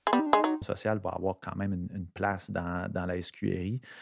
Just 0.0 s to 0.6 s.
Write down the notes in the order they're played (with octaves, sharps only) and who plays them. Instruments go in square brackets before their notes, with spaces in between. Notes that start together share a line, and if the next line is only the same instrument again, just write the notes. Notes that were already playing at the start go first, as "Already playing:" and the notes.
[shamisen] G#3
[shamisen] G3 [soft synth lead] B3
[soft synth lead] D#4
D4
[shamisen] G#3
[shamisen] F#3 [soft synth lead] D#4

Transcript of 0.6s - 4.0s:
sociale va avoir quand même une, place dans, la SQRI.